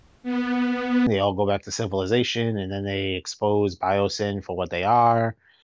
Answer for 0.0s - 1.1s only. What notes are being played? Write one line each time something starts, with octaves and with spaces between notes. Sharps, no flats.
B3